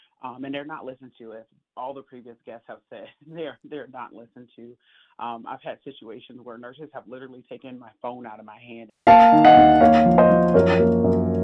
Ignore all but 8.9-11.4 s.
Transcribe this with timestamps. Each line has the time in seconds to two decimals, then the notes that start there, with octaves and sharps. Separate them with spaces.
9.07 A#3 F5 A5
9.32 D#3
9.44 D#5 F#5
9.57 D#2
9.80 A#3 C#5 F5
10.06 F3
10.18 C5 D#5
10.30 F3
10.54 F#2 A#4 C#5
10.79 A#3
11.04 F#2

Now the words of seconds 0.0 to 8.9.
Um, and they're not listened to, as all the previous guests have said. They're they're not listened to. Um, I've had situations where nurses have literally taken my phone out of my hand